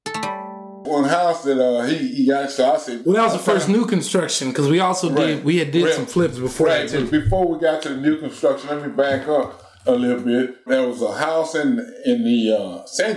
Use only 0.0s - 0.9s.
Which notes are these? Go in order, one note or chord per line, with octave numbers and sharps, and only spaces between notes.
A4
A3
G3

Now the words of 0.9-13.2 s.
one house that uh, he, he got. So I said, well, that was the first new construction because we also did we had did Right. some flips before Right, that too. before we got to the new construction, let me back up a little bit. There was a house in in the uh, San